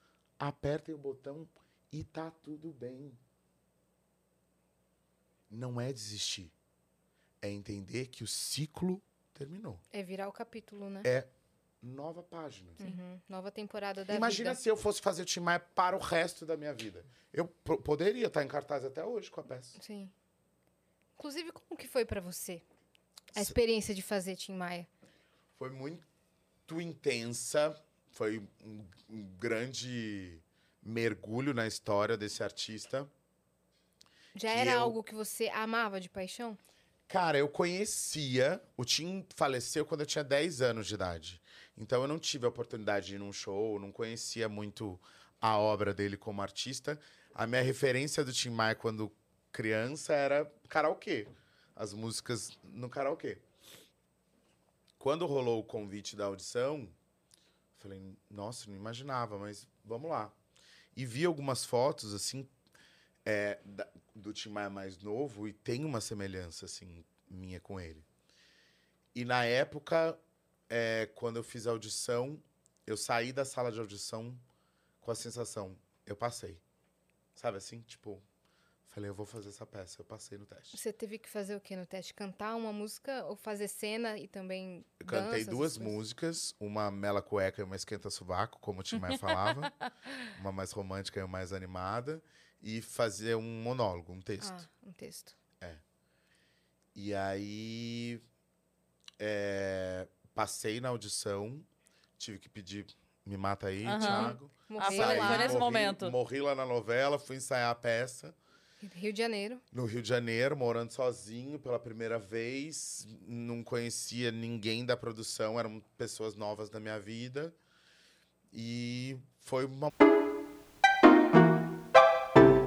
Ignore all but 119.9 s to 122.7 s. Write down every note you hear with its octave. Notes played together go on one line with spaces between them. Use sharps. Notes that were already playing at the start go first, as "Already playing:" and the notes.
D4 E4 G#4
G5 B6
A#3 C4 D#4 F4 F#4
E3 A#3 F#4
C5 E5 G5 G#5 D6
G1 C3 E4 G4 A4 A6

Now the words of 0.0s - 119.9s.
apertem o botão e tá tudo bem. Não é desistir. É entender que o ciclo terminou. É virar o capítulo, né? É nova página. Uhum. Nova temporada da Imagina vida. se eu fosse fazer o Tim Maia para o resto da minha vida. Eu po- poderia estar em cartaz até hoje com a peça. Sim. Inclusive, como que foi pra você a experiência de fazer Tim Maia? Foi muito intensa. Foi um, um grande mergulho na história desse artista. Já era eu- algo que você amava de paixão? Cara, eu conhecia. O Tim faleceu quando eu tinha 10 anos de idade. Então eu não tive a oportunidade de ir num show, não conhecia muito a obra dele como artista. A minha referência do Tim Maia quando criança era karaokê. As músicas no karaokê. Quando rolou o convite da audição, falei, nossa, não imaginava, mas vamos lá. E vi algumas fotos, assim, é, da- do Tim Maia mais novo e tem uma semelhança, assim, minha com ele. E na época, é, quando eu fiz a audição, eu saí da sala de audição com a sensação, eu passei. Sabe assim? Tipo, falei, eu vou fazer essa peça. Eu passei no teste. Você teve que fazer o quê no teste? Cantar uma música ou fazer cena e também Eu cantei dança, duas essas coisas? músicas, uma mela cueca e uma esquenta sovaco, como o Tim Maia falava. uma mais romântica e uma mais animada. E fazer um monólogo, um texto. Ah, um texto. E aí é, passei na audição, tive que pedir, me mata aí, Aham. Thiago. Morreu foi- lá. foi nesse morri, momento. Morri lá na novela, fui ensaiar a peça. Rio de Janeiro. no Rio de Janeiro, morando sozinho pela primeira vez. Não conhecia ninguém da produção, eram pessoas novas na minha vida. E foi uma